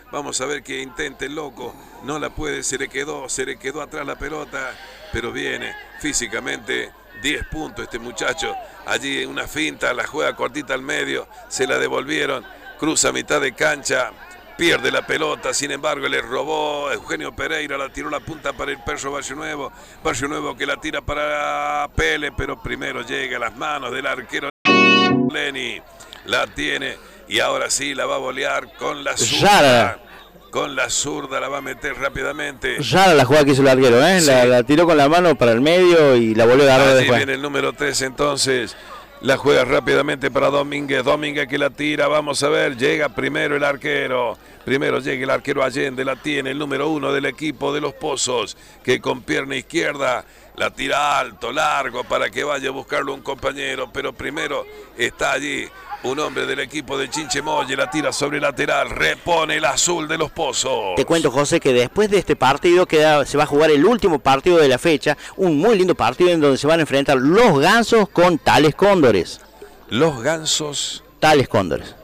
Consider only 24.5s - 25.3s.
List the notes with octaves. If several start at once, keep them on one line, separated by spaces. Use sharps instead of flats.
B2 G3 A#3 C#4 E4 F#4
C#3 F#3 B3